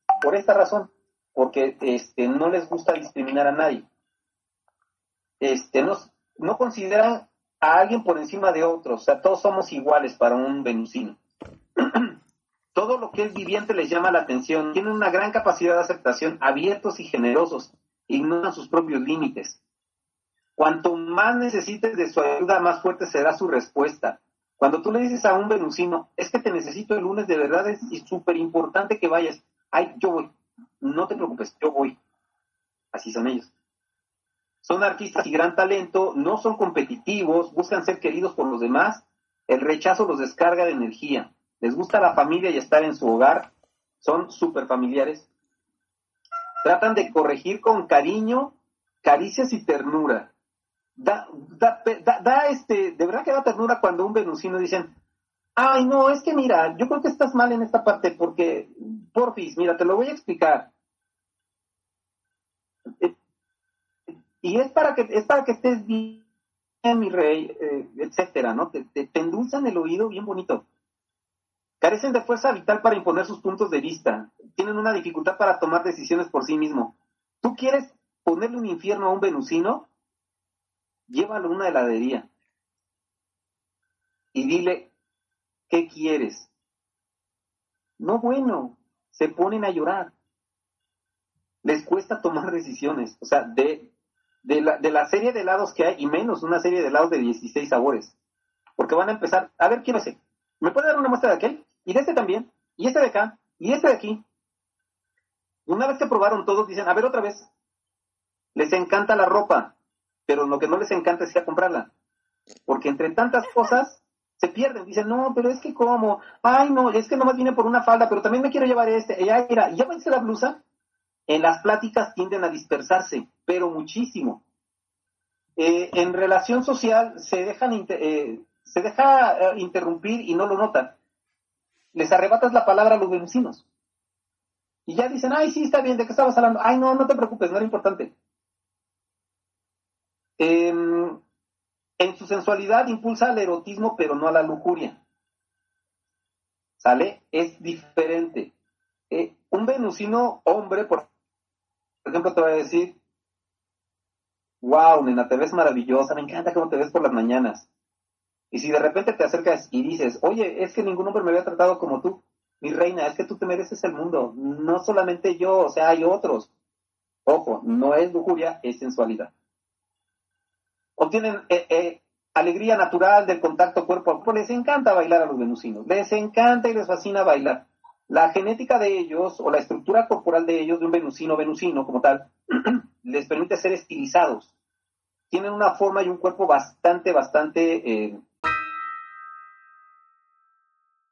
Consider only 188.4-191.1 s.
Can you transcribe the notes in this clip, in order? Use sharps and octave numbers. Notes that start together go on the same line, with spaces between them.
D#6 E6 G6 A#6 B6 D#7